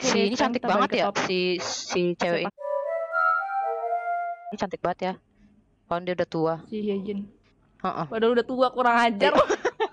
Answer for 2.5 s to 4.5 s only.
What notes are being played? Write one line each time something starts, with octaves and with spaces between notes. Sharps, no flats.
C#5 D5 B5
E5
F#5 E6 F6
G5
A#4 E5
F5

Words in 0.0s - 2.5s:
si deh, ini cantik banget ya, topik. si si cewek Siapa?